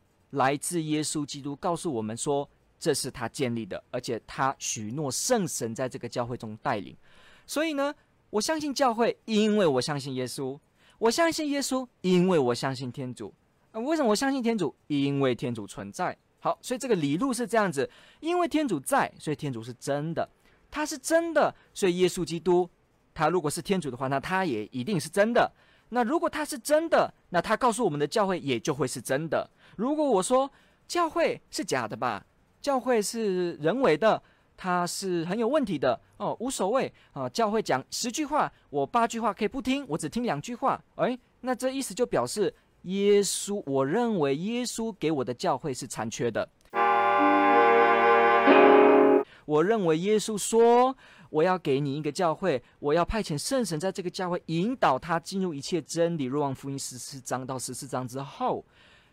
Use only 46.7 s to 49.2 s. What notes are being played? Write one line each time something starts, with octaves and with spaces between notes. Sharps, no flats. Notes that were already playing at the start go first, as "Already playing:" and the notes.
A#2 G3 F4
D4
A#4
C#4 D#4 F#4 G#4